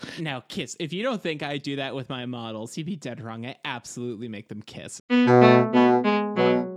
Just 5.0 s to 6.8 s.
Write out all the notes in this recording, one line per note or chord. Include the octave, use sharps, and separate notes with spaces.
B3
B2
A3
B2 B3
G#3
B2 F#3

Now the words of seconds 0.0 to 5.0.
Now, kiss. If you don't think I do that with my models, you'd be dead wrong. I absolutely make them kiss.